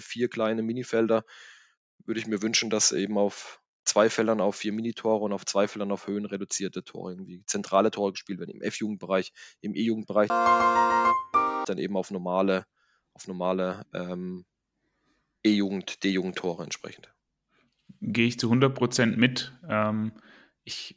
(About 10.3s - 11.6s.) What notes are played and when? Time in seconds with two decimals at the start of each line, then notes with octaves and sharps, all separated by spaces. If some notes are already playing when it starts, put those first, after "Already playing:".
Already playing: A#3 F4 C5 F5
10.46 C6
10.60 C6
10.75 A#5
10.90 A#5
11.05 C6
11.34 C4 D#4 G4 A#4 D6